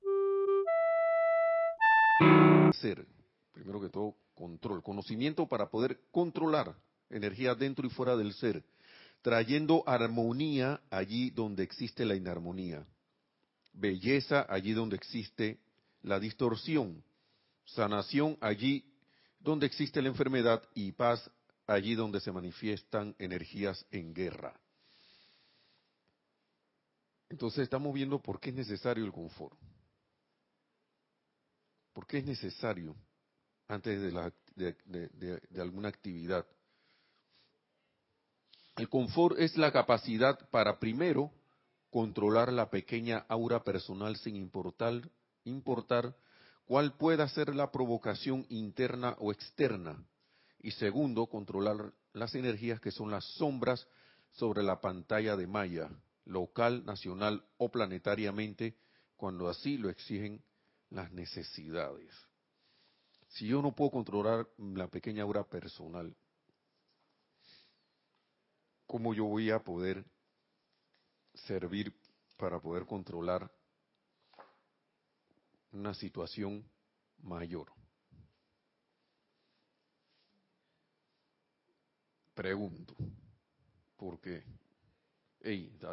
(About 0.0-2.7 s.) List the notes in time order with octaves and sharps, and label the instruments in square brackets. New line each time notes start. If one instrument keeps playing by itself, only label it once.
[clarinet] G4
G4
E5
A5
[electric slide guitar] D#3 F#3 [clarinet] E4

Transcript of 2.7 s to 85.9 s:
ser. Primero que todo, control, conocimiento para poder controlar energía dentro y fuera del ser, trayendo armonía allí donde existe la inarmonía, belleza allí donde existe la distorsión, sanación allí donde existe la enfermedad y paz allí donde se manifiestan energías en guerra. Entonces estamos viendo por qué es necesario el confort. ¿Por qué es necesario antes de, alguna actividad? El confort es la capacidad para primero controlar la pequeña aura personal sin importar, importar cuál pueda ser la provocación interna o externa. Y segundo, controlar las energías que son las sombras sobre la pantalla de Maya, local, nacional o planetariamente, cuando así lo exigen las necesidades. Si yo no puedo controlar la pequeña aura personal, ¿cómo yo voy a poder servir para poder controlar una situación mayor? Pregunto, porque, hey, está